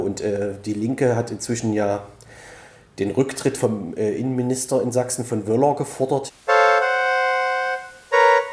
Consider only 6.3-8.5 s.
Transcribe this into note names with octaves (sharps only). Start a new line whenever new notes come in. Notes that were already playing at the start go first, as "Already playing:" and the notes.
A4 C5 C#5 F5 A5
C5 F#5
A#4 B4 C#5 A#5